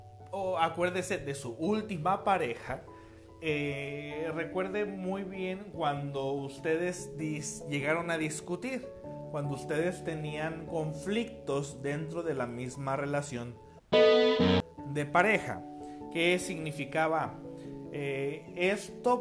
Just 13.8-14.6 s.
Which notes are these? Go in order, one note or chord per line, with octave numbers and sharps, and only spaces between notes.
B3 A4 D#5 B5
F#2 A#4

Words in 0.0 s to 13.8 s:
o acuérdese de su última pareja, eh, recuerde muy bien cuando ustedes llegaron a discutir, cuando ustedes tenían conflictos dentro de la misma relación